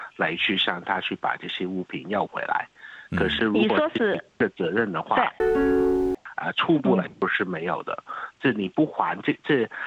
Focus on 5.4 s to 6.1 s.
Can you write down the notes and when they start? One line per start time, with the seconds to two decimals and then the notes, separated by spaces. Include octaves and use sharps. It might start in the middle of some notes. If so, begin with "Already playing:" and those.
Already playing: F#4 A4
5.55 C#4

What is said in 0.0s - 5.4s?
来去向他去把这些物品要回来。可是如果说是的责任的话，